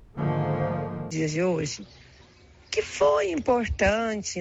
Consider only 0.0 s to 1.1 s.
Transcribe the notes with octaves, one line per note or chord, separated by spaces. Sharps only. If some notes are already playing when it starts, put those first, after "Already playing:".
G#2 D3 D#3 F3 A3 A#3